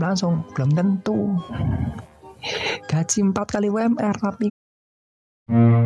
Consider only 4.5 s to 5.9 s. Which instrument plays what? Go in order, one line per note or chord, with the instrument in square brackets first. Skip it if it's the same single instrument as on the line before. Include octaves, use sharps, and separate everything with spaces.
[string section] A#2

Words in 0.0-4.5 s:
langsung belum tentu gaji empat kali UMR tapi